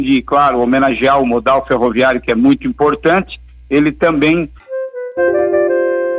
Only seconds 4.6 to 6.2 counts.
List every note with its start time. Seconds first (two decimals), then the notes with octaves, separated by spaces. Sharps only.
4.69 C5
4.93 B4
5.16 F4 C5
5.28 G4
5.34 F4 D5
5.53 G4 D5
5.69 C5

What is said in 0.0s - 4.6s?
de, claro, homenagear o modal ferroviário que é muito importante, ele também